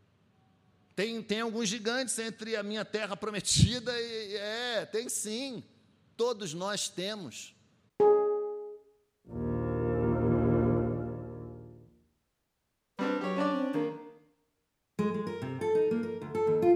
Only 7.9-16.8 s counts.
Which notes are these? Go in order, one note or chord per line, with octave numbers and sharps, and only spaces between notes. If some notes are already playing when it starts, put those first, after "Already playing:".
G#4
A#1 D#2
G3 C4 D4 B4
F#3 G4 C#5
C#4 D4 D5
C4
D#3 A#3 D4
G#3
G#3
A#4
C3
A4
D#4
A#3
A#4
D2
A4
D#2
F4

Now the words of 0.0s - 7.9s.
Tem, tem alguns gigantes entre a minha terra prometida e. É, tem sim. Todos nós temos.